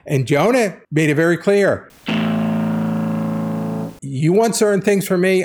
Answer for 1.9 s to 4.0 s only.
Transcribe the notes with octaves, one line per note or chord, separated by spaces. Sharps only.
E2 A2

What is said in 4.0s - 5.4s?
You want certain things from me.